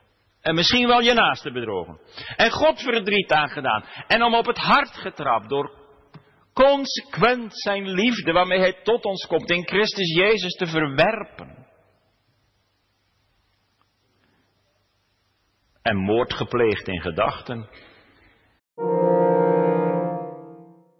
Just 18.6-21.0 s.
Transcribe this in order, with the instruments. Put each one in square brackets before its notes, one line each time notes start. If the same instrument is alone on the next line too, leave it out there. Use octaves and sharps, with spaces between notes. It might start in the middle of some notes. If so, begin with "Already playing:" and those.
[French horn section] D3 E3 F3 [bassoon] A#4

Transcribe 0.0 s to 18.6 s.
En misschien wel je naaste bedrogen. En God verdriet aangedaan. En om op het hart getrapt door consequent zijn liefde waarmee hij tot ons komt in Christus Jezus te verwerpen. En moord gepleegd in gedachten.